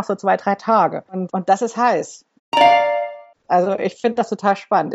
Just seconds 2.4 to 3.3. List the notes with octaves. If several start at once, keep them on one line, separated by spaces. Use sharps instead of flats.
D5 F5 A#5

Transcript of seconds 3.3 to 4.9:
Also ich finde das total spannend.